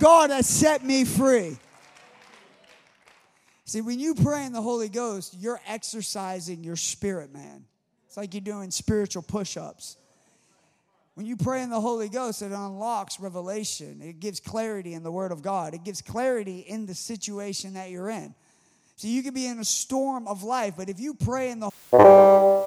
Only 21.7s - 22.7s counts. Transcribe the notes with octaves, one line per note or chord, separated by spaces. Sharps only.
B2
G#2
G3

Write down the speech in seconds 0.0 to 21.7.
God that set me free. See, when you pray in the Holy Ghost, you're exercising your spirit, man. It's like you're doing spiritual push ups. When you pray in the Holy Ghost, it unlocks revelation. It gives clarity in the Word of God. It gives clarity in the situation that you're in. So you can be in a storm of life, but if you pray in the